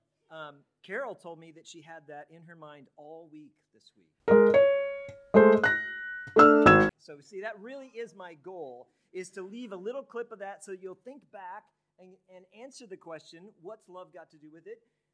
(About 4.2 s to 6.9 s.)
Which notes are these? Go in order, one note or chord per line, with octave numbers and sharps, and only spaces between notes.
G#3 A#4
C#5
G#3 A3 C5
F#6 A#6
A3 D4 E6 F6
G#1 E6 G#6 E7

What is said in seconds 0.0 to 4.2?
um, Carol told me that she had that in her mind all week this week.